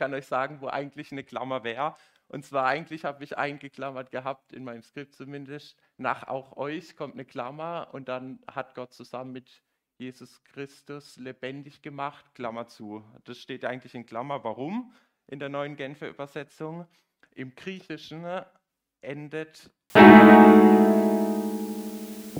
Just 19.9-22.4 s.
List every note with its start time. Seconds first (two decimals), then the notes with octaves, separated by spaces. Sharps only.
19.95 G#3 A3 D#4 E4 F#4 G#4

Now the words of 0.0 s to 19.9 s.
kann euch sagen, wo eigentlich eine Klammer wäre. Und zwar eigentlich habe ich eingeklammert gehabt, in meinem Skript zumindest, nach auch euch kommt eine Klammer und dann hat Gott zusammen mit Jesus Christus lebendig gemacht, Klammer zu. Das steht eigentlich in Klammer. Warum? In der neuen Genfer Übersetzung. Im Griechischen endet